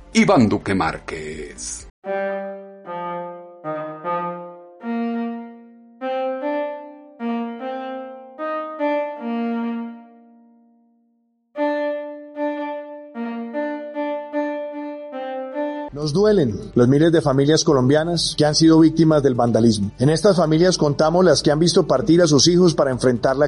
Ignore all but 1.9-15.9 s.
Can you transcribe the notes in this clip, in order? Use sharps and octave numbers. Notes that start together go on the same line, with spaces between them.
G3
F3
D#3
F3
A#3
C4
D4
A#3
C4
D#4
D4
A#3
D4
D4
A#3
D4
D4
D4
D4
C4
D4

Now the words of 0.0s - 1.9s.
Iván Duque Márquez.